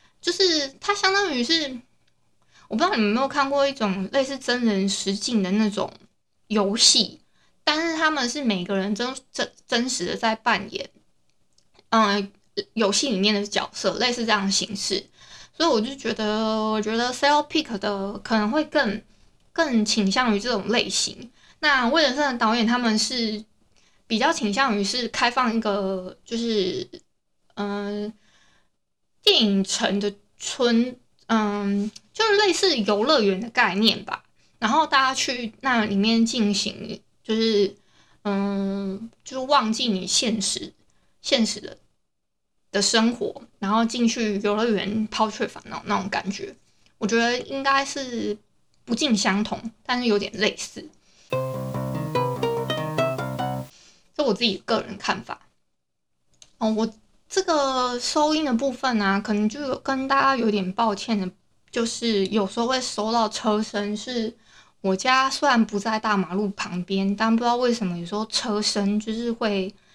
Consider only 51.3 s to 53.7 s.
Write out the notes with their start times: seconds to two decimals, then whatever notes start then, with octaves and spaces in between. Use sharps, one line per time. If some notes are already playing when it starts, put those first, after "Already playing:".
51.33 C3 C5
51.54 C2
51.74 C2
51.95 D#3
52.15 C3 B4
52.36 C2
52.43 A#4
52.57 C2
52.70 D#5
52.77 D#3
52.98 C3 E5
53.18 C2 F5
53.39 C2 F#5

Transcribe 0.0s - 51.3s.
就是它相当于是。我不知道你们有没有看过一种类似真人实境的那种游戏，但是他们是每个人真真真实的在扮演，嗯，游戏里面的角色，类似这样的形式，所以我就觉得，我觉得 Sale Pick 的可能会更 更倾向于这种类型。那魏德圣的导演他们是比较倾向于是开放一个，就是嗯，电影城的村，嗯。就是类似游乐园的概念吧，然后大家去那里面进行，就是嗯，就是忘记你现实现实的的生活，然后进去游乐园抛却烦恼那种感觉，我觉得应该是不尽相同，但是有点类似，